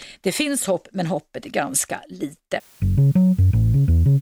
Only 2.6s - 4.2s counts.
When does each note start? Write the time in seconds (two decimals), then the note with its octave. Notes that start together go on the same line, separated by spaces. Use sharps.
2.82 F#1
2.97 C#3
3.15 F#3
3.38 F#2
3.53 A1
3.74 C#3
3.88 E2
4.06 C#3